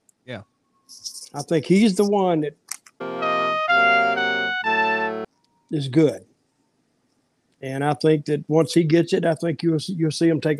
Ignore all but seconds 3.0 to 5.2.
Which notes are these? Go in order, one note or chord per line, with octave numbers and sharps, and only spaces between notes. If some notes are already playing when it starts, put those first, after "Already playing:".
Already playing: C3 F3 A#3
D#5
C3 F#3 A#3 F5
F#5
A2 F#3 A3 A5